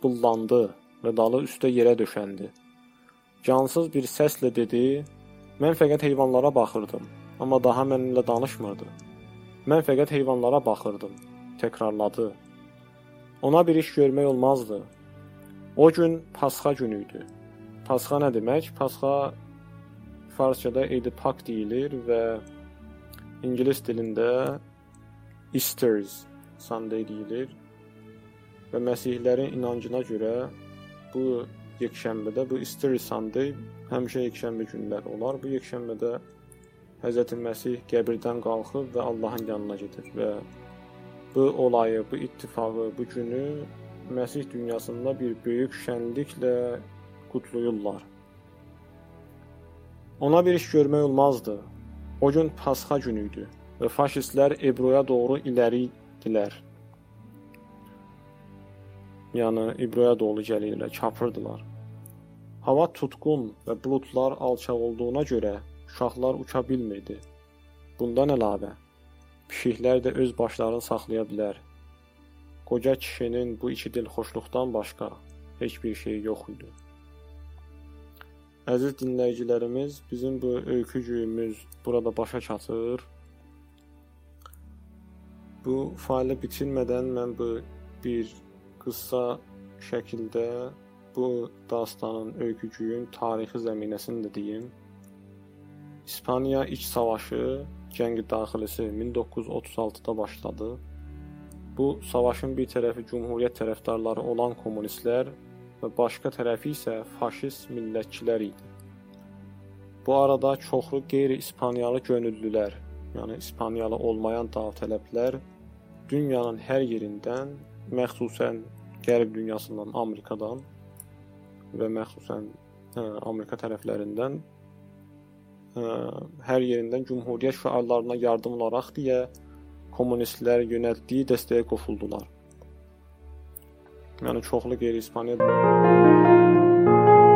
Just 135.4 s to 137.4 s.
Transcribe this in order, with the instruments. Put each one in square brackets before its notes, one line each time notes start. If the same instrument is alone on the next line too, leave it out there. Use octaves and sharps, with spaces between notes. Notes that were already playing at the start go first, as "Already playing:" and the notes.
Already playing: [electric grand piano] A#2 F3 C5 D5
A#4
F3 G#4
F4
A#2
D#4
F3 F4
F3 F4
A#2 G#4
G#4
A#2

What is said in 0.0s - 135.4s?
bullandı və dalı üstə yerə döşəndi. Cansız bir səslə dedi: "Mən fəqət heyvanlara baxırdım, amma daha mənimlə danışmırdı. Mən fəqət heyvanlara baxırdım." təkrarladı. Ona bir iş görmək olmazdı. O gün Pasxa günü idi. Pasxa nə demək? Pasxa farsçada Eid Pak deyilir və ingilis dilində Easter's Sunday deyilir. Və məsihlərin inancına görə bu yekşənbədə bu Easter Sunday həmişə yekşənbə günləri olar. Bu yekşənbədə Həzrət Məsih qəbirdən qalxıb və Allahın yanına gedir və bu olayı, bu ittifaqı, bu günü Məsih dünyasında bir böyük şənliklə qutlayırlar. Ona bir iş görmək olmazdı. O gün Pasxa günü idi və faşistlər Ebroya doğru irəli getdilər. Yəni İbraya doğru gəlirlər, çapırdılar. Hava tutqun və buludlar alçaq olduğuna görə uşaqlar uça bilmirdi. Bundan əlavə, pişiklər də öz başlarını saxlaya bilər. Qoca kişinin bu iki dil xoşluqdan başqa heç bir şey yox idi. Əziz dinləyicilərimiz, bizim bu öykücüyümüz burada başa çatır. Bu faylı bitirmədən mən bu bir qısa şəkildə bu dastanın, öykücüyün tarixi zəminəsini də deyim. İspaniya iç savaşı, cəng daxilisi 1936-da başladı. Bu savaşın bir tərəfi cümhuriyyət tərəfdarları olan kommunistlər və başqa tərəfi isə faşist millətçilər idi. Bu arada çoxlu qeyri-İspaniyalı könüllülər, yəni İspaniyalı olmayan davtələblər dünyanın hər yerindən, məxsusən Qərb dünyasından, Amerikadan və məxsusən ə, Amerika tərəflərindən ə, hər yerindən cümhuriyyət şüarlarına yardım olaraq deyə kommunistlər yönəltdiyi dəstəyə qofuldular. Yəni çoxlu qeyri-İspaniya